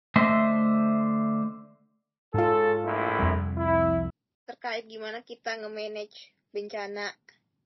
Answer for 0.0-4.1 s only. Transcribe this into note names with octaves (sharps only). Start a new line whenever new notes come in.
D3 A3 C5 D#5 E5
G#2 C#3 F4 A4
A#1 A3 E4
C2 F2
E4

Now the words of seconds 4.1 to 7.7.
terkait gimana kita nge-manage bencana